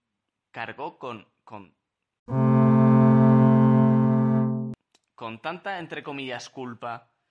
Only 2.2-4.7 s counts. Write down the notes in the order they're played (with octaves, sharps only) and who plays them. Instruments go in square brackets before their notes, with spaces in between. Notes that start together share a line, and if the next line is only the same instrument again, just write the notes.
[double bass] C3 A3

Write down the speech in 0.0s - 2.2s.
cargó con, con,